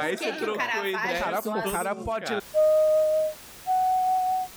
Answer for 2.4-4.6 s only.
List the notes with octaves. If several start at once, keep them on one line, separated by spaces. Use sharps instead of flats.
D#5
F#5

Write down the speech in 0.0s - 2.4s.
aí você o trocou cara ideia O cara, o cara pode caras.